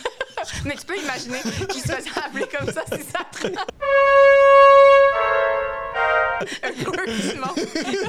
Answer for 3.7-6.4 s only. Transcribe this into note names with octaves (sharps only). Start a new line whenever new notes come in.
C#5
A4 A#4 C5 C#5 E5
A#4 C5 D#5 F5 G5 A#5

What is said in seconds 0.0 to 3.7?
Mais tu peux imaginer qu'il se faisait appeler comme ça si ça prend